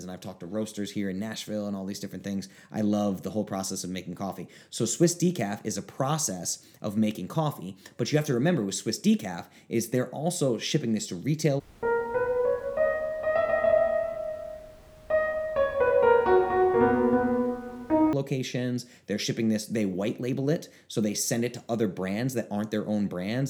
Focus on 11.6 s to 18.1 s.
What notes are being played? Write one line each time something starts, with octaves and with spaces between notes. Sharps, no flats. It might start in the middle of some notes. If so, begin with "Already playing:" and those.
A#4
B4
C#5
D#5
D#5
E5
D#5
E5
D#5
D#5
C#5
B4
A#4
F#4
F#4
A#3
B3
B3
D#4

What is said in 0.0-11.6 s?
And I've talked to roasters here in Nashville and all these different things. I love the whole process of making coffee. So Swiss decaf is a process of making coffee. But you have to remember with Swiss decaf is they're also shipping this to retail